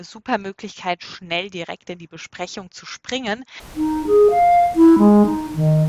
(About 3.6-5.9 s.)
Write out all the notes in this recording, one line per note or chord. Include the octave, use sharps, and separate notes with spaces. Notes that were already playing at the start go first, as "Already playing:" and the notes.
D#4
G#4
F5
E4
G#3
D#4
D#3